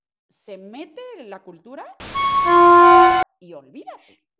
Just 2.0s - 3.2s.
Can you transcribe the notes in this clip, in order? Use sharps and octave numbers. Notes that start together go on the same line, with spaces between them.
C#6
F4
F#5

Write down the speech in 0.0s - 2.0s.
se mete la cultura